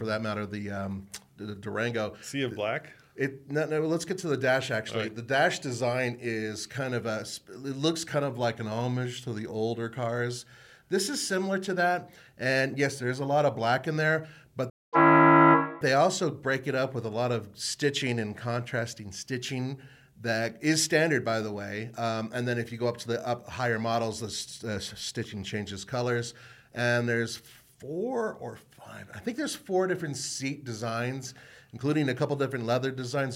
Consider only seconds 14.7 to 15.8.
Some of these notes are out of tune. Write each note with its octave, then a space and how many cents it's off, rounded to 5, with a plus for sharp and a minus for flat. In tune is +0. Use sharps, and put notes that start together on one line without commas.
D#3 +0 C#4 +0 E4 +25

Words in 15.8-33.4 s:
they also break it up with a lot of stitching and contrasting stitching that is standard, by the way. Um, and then if you go up to the up higher models, the s- uh, stitching changes colors, and there's four or five. I think there's four different seat designs, including a couple different leather designs.